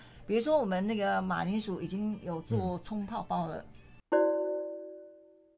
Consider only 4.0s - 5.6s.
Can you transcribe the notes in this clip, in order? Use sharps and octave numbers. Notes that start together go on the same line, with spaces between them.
E4 F#4 C5 D5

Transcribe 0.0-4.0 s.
比如说我们那个马铃薯已经有做冲泡包了。